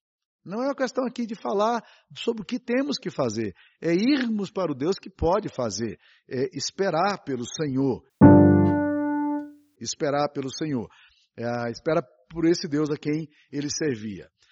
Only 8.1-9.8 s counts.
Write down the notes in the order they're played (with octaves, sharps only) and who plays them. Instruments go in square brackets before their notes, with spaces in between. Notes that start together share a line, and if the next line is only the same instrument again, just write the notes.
[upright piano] G2 D3 F3 D4